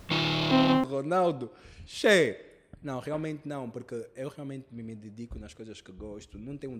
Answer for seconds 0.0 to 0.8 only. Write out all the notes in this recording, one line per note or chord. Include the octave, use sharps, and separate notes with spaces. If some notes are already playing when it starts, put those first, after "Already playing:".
D#3 D#4 F4
C4